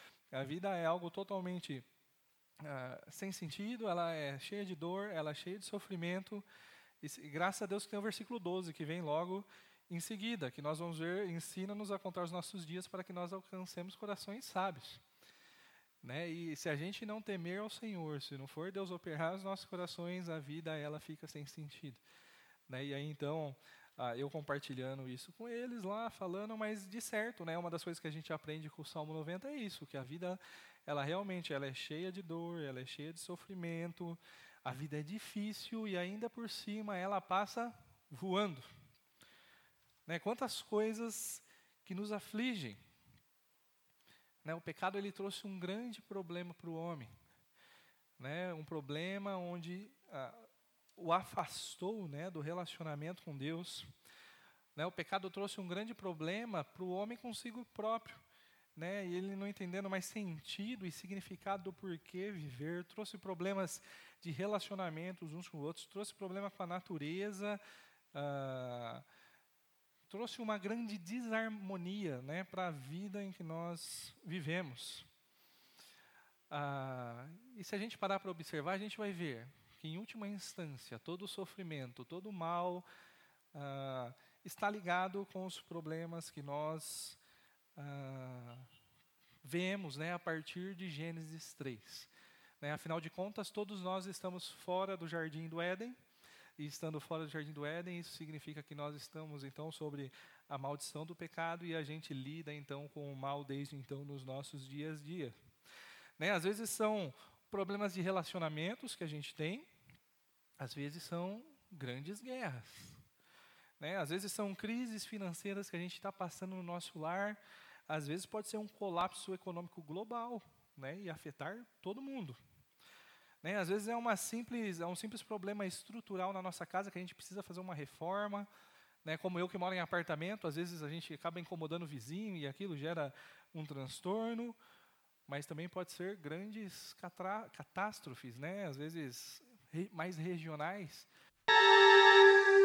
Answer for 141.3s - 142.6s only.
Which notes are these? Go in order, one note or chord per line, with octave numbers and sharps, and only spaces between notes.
G4 A4 A#5 G#6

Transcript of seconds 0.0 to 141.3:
A vida é algo totalmente uh, sem sentido, ela é cheia de dor, ela é cheia de sofrimento. E, graças a Deus que tem o versículo 12, que vem logo em seguida, que nós vamos ver, ensina-nos a contar os nossos dias para que nós alcancemos corações sábios. Né? E se a gente não temer ao Senhor, se não for Deus operar os nossos corações, a vida ela fica sem sentido. Né? E aí então ah, eu compartilhando isso com eles lá, falando, mas de certo, né, uma das coisas que a gente aprende com o Salmo 90 é isso, que a vida, ela realmente ela é cheia de dor, ela é cheia de sofrimento, a vida é difícil e ainda por cima ela passa voando. Né, quantas coisas que nos afligem. Né, o pecado ele trouxe um grande problema para o homem. Né, um problema onde ah, o afastou né, do relacionamento com Deus. Né, o pecado trouxe um grande problema para o homem consigo próprio. Né, e ele não entendendo mais sentido e significado do porquê viver, trouxe problemas de relacionamentos uns com os outros, trouxe problema com a natureza, ah, trouxe uma grande desarmonia né, para a vida em que nós vivemos. Ah, e se a gente parar para observar, a gente vai ver que, em última instância, todo o sofrimento, todo o mal ah, está ligado com os problemas que nós ah, vemos né, a partir de Gênesis 3. Né, afinal de contas, todos nós estamos fora do jardim do Éden, e estando fora do jardim do Éden, isso significa que nós estamos então sobre a maldição do pecado e a gente lida então com o mal desde então nos nossos dias a dia. Né, às vezes são problemas de relacionamentos que a gente tem, às vezes são grandes guerras. Né? Às vezes são crises financeiras que a gente está passando no nosso lar, às vezes pode ser um colapso econômico global né? e afetar todo mundo. Né? Às vezes é, uma simples, é um simples problema estrutural na nossa casa que a gente precisa fazer uma reforma. Né? Como eu que moro em apartamento, às vezes a gente acaba incomodando o vizinho e aquilo gera um transtorno. Mas também pode ser grandes catástrofes, né? às vezes re mais regionais,